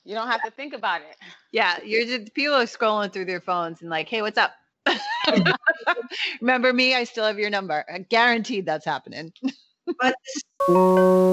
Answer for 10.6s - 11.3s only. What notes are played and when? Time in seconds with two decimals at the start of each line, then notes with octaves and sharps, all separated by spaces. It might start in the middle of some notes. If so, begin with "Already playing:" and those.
Already playing: C#5 C#6
10.68 F3
10.75 F#3 A#5
10.97 C#5